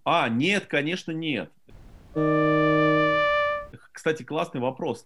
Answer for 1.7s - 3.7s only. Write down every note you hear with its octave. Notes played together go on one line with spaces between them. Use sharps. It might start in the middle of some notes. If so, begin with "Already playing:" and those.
D#3 D5